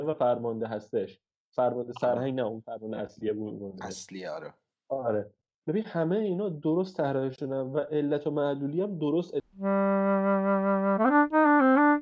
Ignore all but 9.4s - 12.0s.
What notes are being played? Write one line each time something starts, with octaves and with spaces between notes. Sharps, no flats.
G3
A3
C4
D4
D#4
D4
C4
D4